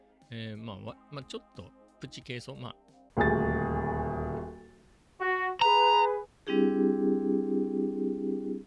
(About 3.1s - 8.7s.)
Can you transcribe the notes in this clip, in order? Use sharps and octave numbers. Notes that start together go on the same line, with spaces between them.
D#1 D2 G#4 A6
F#4
G#4 B4 A#5
G3 C4 D4 E4 G4 G#4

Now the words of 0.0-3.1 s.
えーまあ、まあ、ちょっとプチ軽装、まあ、